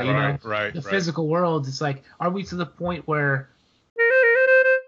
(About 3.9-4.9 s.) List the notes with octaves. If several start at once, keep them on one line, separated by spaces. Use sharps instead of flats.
A#4
C5
A#4
C5
C5
C5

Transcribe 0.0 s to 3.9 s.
you know, Right, right, the right. physical world. It's like, are we to the point where